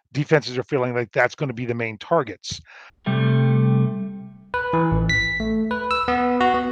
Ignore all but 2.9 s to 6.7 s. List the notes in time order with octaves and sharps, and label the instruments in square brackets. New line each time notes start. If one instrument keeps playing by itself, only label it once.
[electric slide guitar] C3 G3 A3
[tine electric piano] B4
E3
A1
B6
A3
B4
E6
B3
F#4
B3